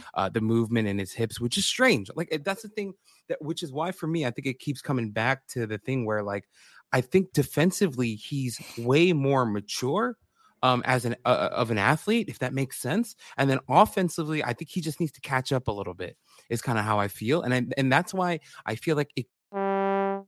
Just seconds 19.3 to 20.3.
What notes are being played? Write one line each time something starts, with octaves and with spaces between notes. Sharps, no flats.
G3